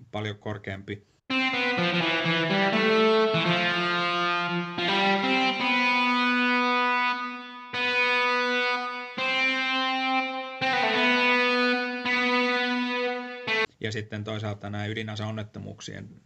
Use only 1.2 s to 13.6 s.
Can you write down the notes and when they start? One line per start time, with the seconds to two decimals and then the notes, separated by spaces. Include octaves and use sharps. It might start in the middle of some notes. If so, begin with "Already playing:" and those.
1.30 C4
1.53 B3
1.78 F3
1.94 F3
2.01 E3
2.25 E3
2.50 G3
2.73 A3
3.34 E3
3.45 F3
4.79 F3
4.88 G3
5.24 C4
5.60 B3
7.74 B3
9.19 C4
10.62 C4
10.73 B3
10.83 A3
10.94 B3
12.05 B3
13.48 A3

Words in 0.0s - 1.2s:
paljon korkeampi.